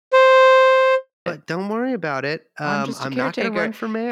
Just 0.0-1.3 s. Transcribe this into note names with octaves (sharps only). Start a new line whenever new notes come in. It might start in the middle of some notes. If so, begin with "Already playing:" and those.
C5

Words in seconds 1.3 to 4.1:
but don't worry about it. I'm Um, just a I'm not going to run for mayor.